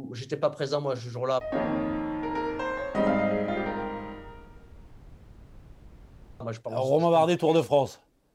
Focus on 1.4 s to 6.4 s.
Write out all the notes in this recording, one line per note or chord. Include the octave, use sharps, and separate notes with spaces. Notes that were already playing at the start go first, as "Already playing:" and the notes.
D#5
F2 D#3 A#3 D#4 C#5
A#4
A#4
C5
C#5
G#2 G3 C4 D#4 D#5
F5
D#5
G#4
F4
G4
A#4